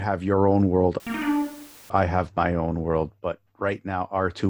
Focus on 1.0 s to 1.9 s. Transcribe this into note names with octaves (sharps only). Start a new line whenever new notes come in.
A#3
D#4
D4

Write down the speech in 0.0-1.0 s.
have your own world,